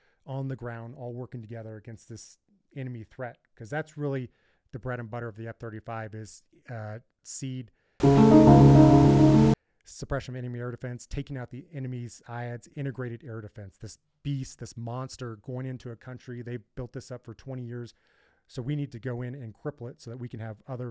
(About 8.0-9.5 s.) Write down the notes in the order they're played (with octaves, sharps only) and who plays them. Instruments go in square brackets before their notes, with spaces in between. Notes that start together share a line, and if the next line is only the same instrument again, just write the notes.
[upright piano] C#3
A3
D#4
C#2
C#3
D#4
C#3
C#2
D#4
A3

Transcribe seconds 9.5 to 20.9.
suppression of enemy air defense, taking out the enemy's IADS, integrated air defense. This beast, this monster going into a country. They've built this up for 20 years. So we need to go in and cripple it so that we can have other